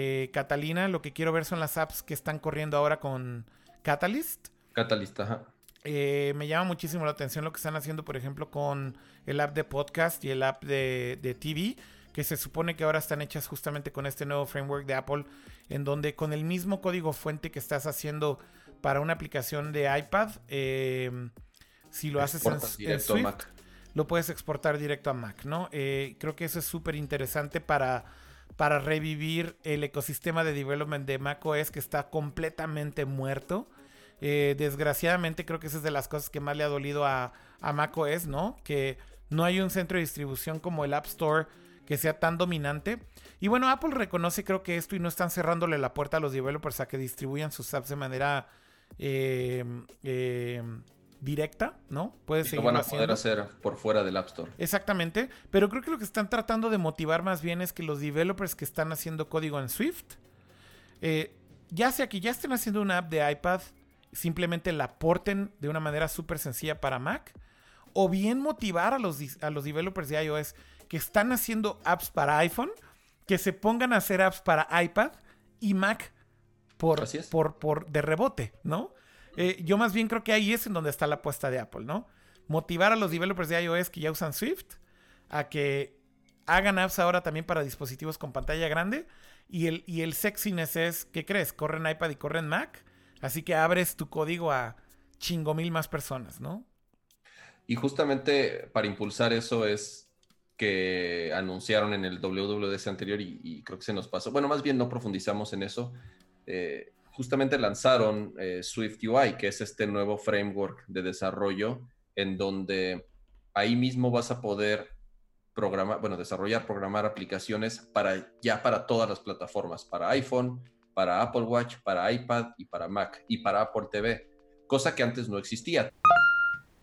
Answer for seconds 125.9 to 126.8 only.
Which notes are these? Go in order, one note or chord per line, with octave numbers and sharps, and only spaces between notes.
D#6
F5
F6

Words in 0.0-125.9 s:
Catalina, lo que quiero ver son las apps que están corriendo ahora con Catalyst. Catalyst, ajá. Eh, me llama muchísimo la atención lo que están haciendo, por ejemplo, con el app de podcast y el app de, de TV, que se supone que ahora están hechas justamente con este nuevo framework de Apple, en donde con el mismo código fuente que estás haciendo para una aplicación de iPad, eh, si lo haces en, Swift, lo puedes exportar directo a Mac, ¿no? Eh, creo que eso es súper interesante para, para revivir el ecosistema de development de macOS que está completamente muerto. Eh, desgraciadamente creo que esa es de las cosas que más le ha dolido a, a macOS, ¿no? Que no hay un centro de distribución como el App Store que sea tan dominante. Y bueno, Apple reconoce creo que esto y no están cerrándole la puerta a los developers a que distribuyan sus apps de manera eh, eh, directa, ¿no? Puede seguir van a poder hacer por fuera del App Store. Exactamente, pero creo que lo que están tratando de motivar más bien es que los developers que están haciendo código en Swift, ya sea que ya estén haciendo una app de iPad simplemente la porten de una manera súper sencilla para Mac. O bien motivar a los, a los developers de iOS que están haciendo apps para iPhone, que se pongan a hacer apps para iPad y Mac por, por, por de rebote, ¿no? Eh, yo más bien creo que ahí es en donde está la apuesta de Apple, ¿no? Motivar a los developers de iOS que ya usan Swift a que hagan apps ahora también para dispositivos con pantalla grande. Y el, y el sexiness es, ¿qué crees? Corren iPad y corren Mac. Así que abres tu código a chingo mil más personas, ¿no? Y justamente para impulsar eso es que anunciaron en el WWDC anterior y, creo que se nos pasó. Bueno, más bien no profundizamos en eso. Eh, justamente lanzaron eh, Swift UI, que es este nuevo framework de desarrollo en donde ahí mismo vas a poder programar, bueno, desarrollar, programar aplicaciones para ya para todas las plataformas, para iPhone, para Apple Watch, para iPad y para Mac y para Apple TV, cosa que antes no existía.